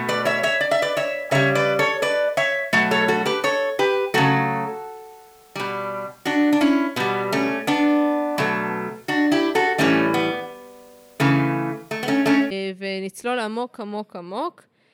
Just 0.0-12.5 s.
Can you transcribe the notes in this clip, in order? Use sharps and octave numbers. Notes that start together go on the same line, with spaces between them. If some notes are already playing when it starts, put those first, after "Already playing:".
Already playing: B2 A3
B4 D5
C#5 E5
C#5 E5
D5
E5
B4 D5
C#5 E5
C#3 G3 C#5 E5
B4 D5
A4 C#5
B4 D5
C#5 E5
B2 F#3 A3
A4 C#5
F#4 A4
G4 B4
A4 C#5
G4 B4
C#3 F#3 A3 F#4 A4
B2 G3
D4 F#4
D4
C#4 E4
B2 G3 B3
A3 C#4
B3 D4
B2 F#3 A3
D4 F#4
E4 G4
F#4 A4
A2 E3 G3 A3 C#4
B3
C#3 E3 A3
A3
B3
A3 C#4
A3 C#4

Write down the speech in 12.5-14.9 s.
ונצלול עמוק עמוק עמוק,